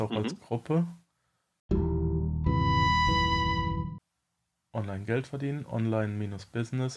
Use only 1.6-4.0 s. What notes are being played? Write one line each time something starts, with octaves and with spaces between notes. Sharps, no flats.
D#1 D#2 A2 E3 G3
G2 C3 E3 B5
F#1 F#2 E3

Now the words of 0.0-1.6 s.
auch mhm. als Gruppe?